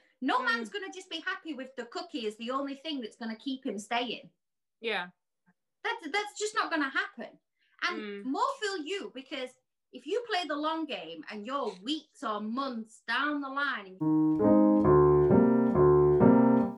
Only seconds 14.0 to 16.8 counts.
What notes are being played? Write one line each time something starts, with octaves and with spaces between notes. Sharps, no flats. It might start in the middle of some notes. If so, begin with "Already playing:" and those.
Already playing: D#3
G#3 C4 D#4
D2
C3 G3 A#3
D2
C3 G3 A#3